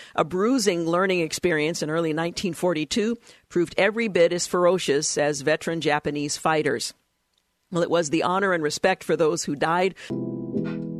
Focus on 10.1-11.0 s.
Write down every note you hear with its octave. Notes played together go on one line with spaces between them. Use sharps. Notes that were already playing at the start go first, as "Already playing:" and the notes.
Already playing: C3 F3 G#3 B3 E4
E3 G#3 B3